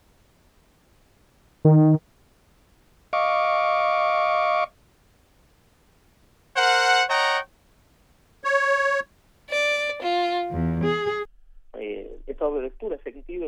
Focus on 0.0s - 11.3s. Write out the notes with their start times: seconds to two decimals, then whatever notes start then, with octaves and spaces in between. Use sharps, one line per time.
1.65 D#3
3.13 D#5 F5 C#6 D6
6.57 A#4 C5 F#5
7.10 C#5 D#5 F#5 G5 A#5
8.44 C#5
9.49 D5
10.01 F4
10.50 E2
10.82 G#4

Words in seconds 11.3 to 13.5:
esta doble lectura, sentido